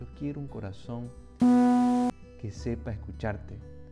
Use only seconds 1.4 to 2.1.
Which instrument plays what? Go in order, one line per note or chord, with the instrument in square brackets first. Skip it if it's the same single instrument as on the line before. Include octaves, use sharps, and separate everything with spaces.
[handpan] B3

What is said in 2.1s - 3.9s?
que sepa escucharte,